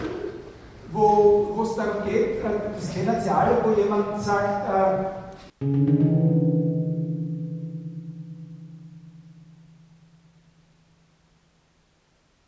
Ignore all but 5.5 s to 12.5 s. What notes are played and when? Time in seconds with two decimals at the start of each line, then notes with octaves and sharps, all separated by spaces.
5.61 C#3
5.74 D3
5.88 D#3
6.00 E3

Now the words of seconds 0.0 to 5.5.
wo es darum geht, äh, das kennen Sie alle, wo jemand sagt, äh,